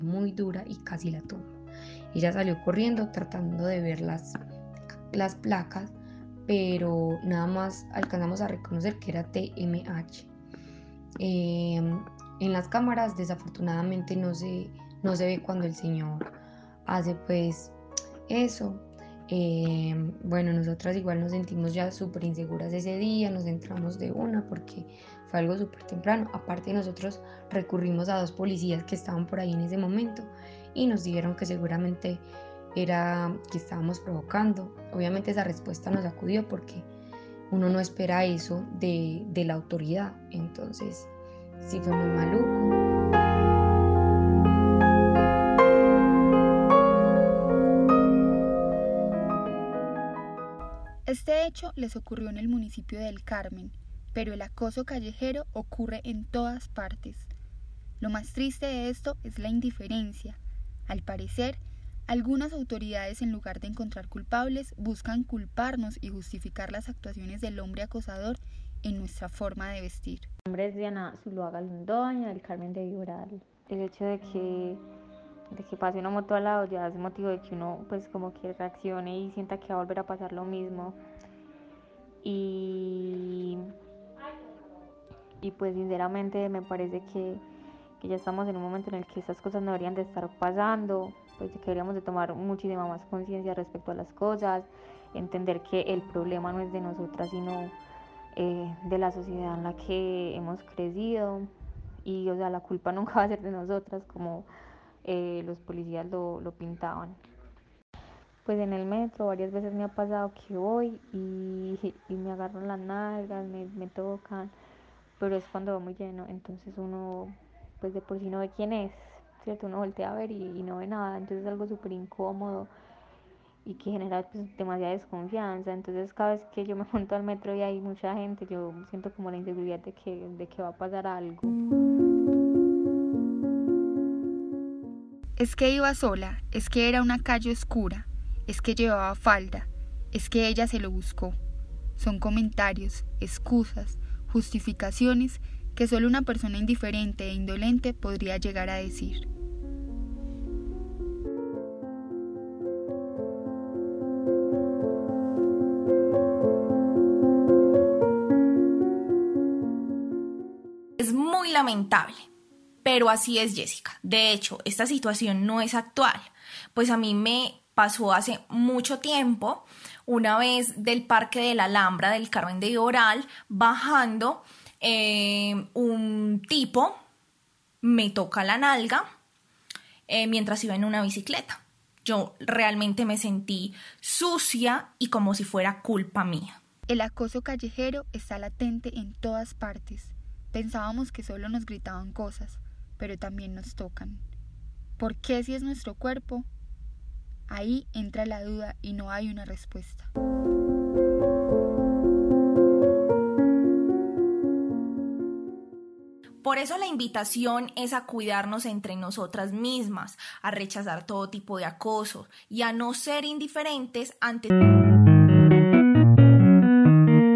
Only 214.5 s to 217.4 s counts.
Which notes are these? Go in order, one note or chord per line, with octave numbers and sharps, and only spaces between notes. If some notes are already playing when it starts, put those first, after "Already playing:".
Already playing: F#3
G#2 E4
G#2
D#3
F#3
F#3 F#4
B3 E4
A#2 D#4
A#2 C#4
F#3
B3
D#3
A#3